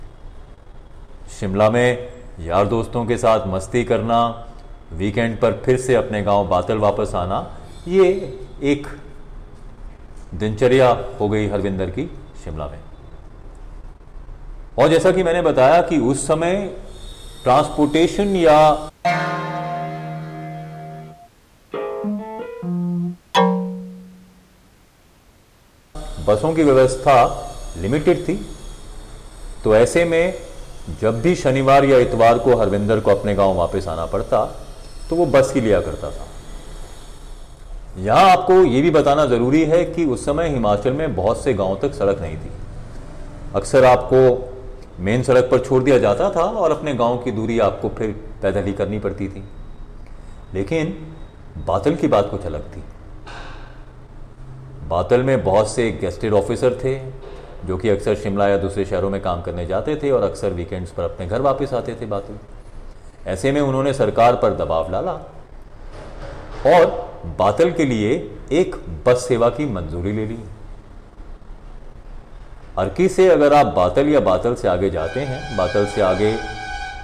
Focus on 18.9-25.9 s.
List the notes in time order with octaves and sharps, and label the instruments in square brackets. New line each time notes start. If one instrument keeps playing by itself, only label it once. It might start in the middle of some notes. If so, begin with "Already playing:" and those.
[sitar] D#2 F3 [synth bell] F5
[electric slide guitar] G#4 A#4 C5 D5 E5 G#5
G#3
A3
A#4 B4
F3
[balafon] F#3 A#4 C5 G5 A#5 B5